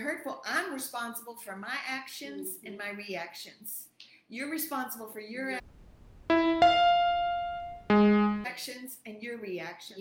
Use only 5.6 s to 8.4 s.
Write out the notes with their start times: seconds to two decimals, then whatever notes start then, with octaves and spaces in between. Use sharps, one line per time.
6.30 E4
6.62 F5
7.90 G#3